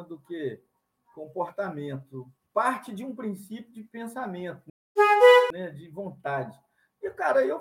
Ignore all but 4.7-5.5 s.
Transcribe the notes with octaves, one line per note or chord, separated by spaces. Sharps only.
G#4
B4